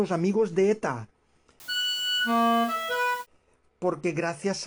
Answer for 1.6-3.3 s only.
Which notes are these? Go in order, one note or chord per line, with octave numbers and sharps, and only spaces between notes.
F#6
A#3
E5
B4